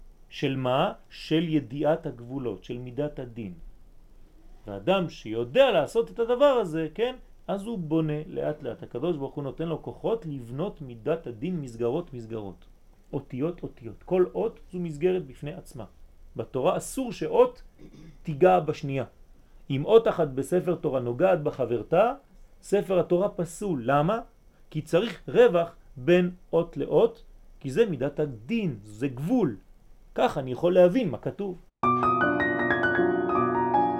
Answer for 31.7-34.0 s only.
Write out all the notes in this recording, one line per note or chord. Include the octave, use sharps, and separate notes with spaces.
B2 D6
D#6
F#3 D4 F4 F#6
A#6
B2 A#6
G#6
F#6
F#3 D4 F4 G#6
D#6
B2 D6
A#5
F#3 D4 F4 G#5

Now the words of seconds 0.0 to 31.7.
של מה? של ידיעת הגבולות, של מידת הדין. ואדם שיודע לעשות את הדבר הזה, כן? אז הוא בונה לאט לאט. הקדוש ברוך הוא נותן לו כוחות לבנות מידת הדין מסגרות מסגרות. אותיות אותיות. כל אות זו מסגרת בפני עצמה. בתורה אסור שאות תיגע בשנייה. אם אות אחת בספר תורה נוגעת בחברתה, ספר התורה פסול. למה? כי צריך רווח בין אות לאות, כי זה מידת הדין, זה גבול. כך אני יכול להבין מה כתוב.